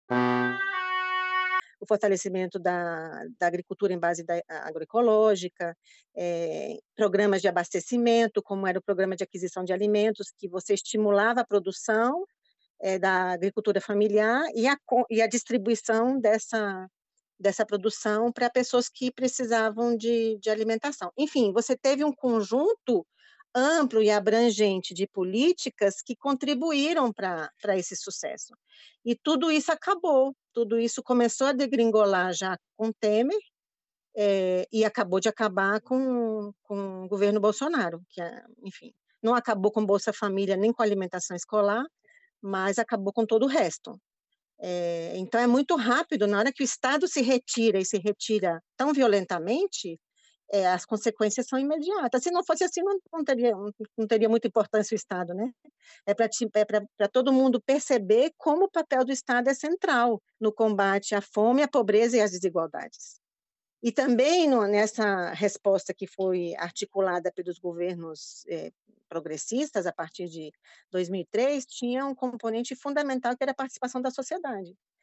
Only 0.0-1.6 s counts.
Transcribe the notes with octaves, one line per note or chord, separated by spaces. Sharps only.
B2 G4
F#4